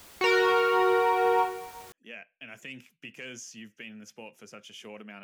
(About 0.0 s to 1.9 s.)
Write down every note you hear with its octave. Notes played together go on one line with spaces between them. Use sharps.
F#4 A#4